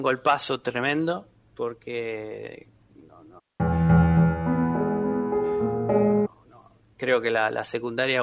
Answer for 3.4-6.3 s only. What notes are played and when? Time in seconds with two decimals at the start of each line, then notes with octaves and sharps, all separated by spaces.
3.60 E2
3.89 E2
4.17 E2
4.46 B3
4.75 G#3
5.03 B3
5.32 G#4
5.60 A#2
5.89 G#3